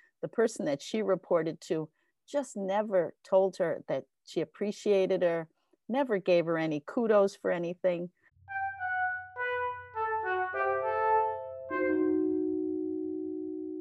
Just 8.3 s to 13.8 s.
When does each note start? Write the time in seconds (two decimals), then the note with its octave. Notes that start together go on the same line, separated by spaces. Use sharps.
8.50 G5
8.80 F#5
9.37 B4
9.96 A4
10.25 F#4
10.54 G4 C5 E5
10.83 A4
11.70 D#4 F#4 C5
11.89 D#4 F#4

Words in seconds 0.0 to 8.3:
the person that she reported to just never told her that she appreciated her never gave her any kudos for anything.